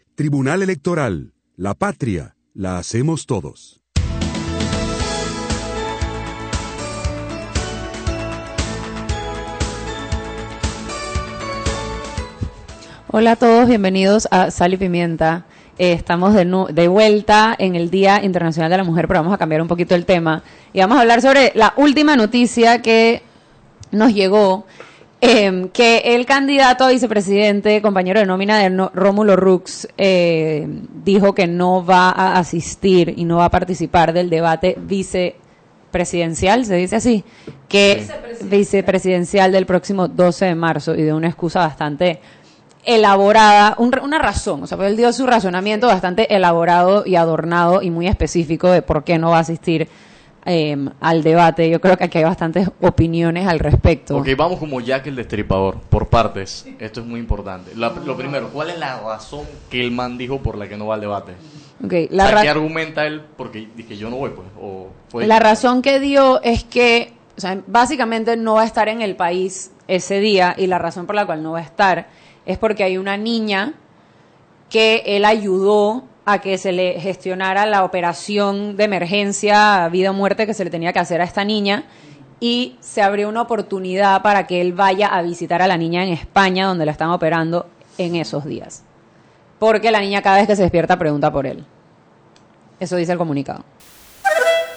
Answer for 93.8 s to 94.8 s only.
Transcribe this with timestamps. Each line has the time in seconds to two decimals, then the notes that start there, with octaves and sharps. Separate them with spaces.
94.25 G5
94.30 D#5
94.35 E5
94.40 B4
94.45 E5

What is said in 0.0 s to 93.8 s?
Tribunal Electoral. La patria. La hacemos todos. Hola a todos, bienvenidos a Sal y Pimienta. Eh, estamos de, nu- de vuelta en el Día Internacional de la Mujer, pero vamos a cambiar un poquito el tema. Y vamos a hablar sobre la última noticia que nos llegó, eh, que el candidato a vicepresidente, compañero de nómina de No- Rómulo Rux, eh, dijo que no va a asistir y no va a participar del debate vicepresidencial, se dice así, que vicepresidencial del próximo 12 de marzo y de una excusa bastante elaborada, un una razón, o sea, pues él dio su razonamiento bastante elaborado y adornado y muy específico de por qué no va a asistir eh, al debate. Yo creo que aquí hay bastantes opiniones al respecto. Ok, vamos como Jack el Destripador, por partes. Esto es muy importante. La- lo primero, ¿cuál es la razón que el man dijo por la que no va al debate? Ok, O la, sea, ¿Qué argumenta él? Porque dije, yo no voy, pues. O fue- la razón que dio es que, o sea, básicamente no va a estar en el país ese día y la razón por la cual no va a estar es porque hay una niña que él ayudó a que se le gestionara la operación de emergencia, vida o muerte que se le tenía que hacer a esta niña y se abrió una oportunidad para que él vaya a visitar a la niña en España donde la están operando en esos días. Porque la niña cada vez que se despierta pregunta por él. Eso dice el comunicado.